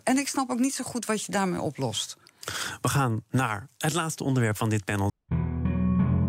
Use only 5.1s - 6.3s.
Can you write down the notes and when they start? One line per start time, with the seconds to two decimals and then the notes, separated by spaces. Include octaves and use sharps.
5.31 E2 B2 E3
5.65 F#3
5.99 F2 C3 G#3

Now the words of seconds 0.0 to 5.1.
En ik snap ook niet zo goed wat je daarmee oplost. We gaan naar het laatste onderwerp van dit panel.